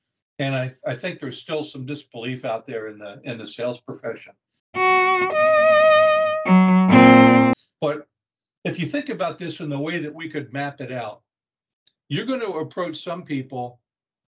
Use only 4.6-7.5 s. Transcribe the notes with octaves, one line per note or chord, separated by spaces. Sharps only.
F#4
D#5
F#3
A#2 C4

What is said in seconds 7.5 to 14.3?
But if you think about this in the way that we could map it out, you're going to approach some people